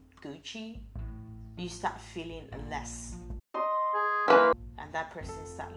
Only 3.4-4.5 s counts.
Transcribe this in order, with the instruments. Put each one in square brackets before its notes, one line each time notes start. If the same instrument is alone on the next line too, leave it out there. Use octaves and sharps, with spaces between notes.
[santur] D#5 C6
[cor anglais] G#4
[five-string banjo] E3 B4 [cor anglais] A#3 [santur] C6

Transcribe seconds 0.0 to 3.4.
Gucci, you start feeling less